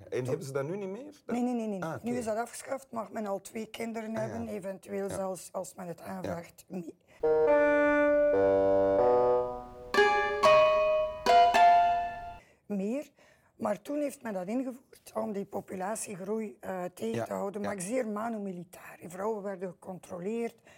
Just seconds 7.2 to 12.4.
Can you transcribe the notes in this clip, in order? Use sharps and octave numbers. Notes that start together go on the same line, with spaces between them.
D#3
D4
G2
B2
G#4 D5
D#5 B5 C#6
B4 F5
F5 A5